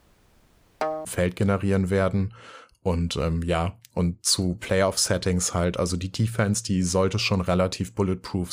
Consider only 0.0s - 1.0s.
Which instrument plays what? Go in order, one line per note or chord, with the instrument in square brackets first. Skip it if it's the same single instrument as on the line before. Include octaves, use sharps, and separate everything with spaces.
[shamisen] D#3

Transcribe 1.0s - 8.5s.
Feld generieren werden. Und ähm, ja, und zu Playoff-Settings halt, also die Defense, die sollte schon relativ bulletproof